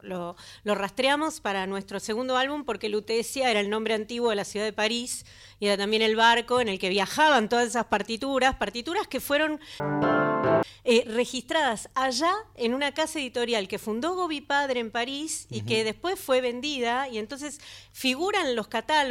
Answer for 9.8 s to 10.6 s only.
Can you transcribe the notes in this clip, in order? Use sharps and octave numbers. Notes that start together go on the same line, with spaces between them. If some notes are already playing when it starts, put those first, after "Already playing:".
Already playing: D3 G3 D4
A3 C4 F4
C3 E3 A3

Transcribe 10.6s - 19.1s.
eh, registradas allá en una casa editorial que fundó Gobi Padre en París y uh -huh. que después fue vendida y entonces figuran los catálogos,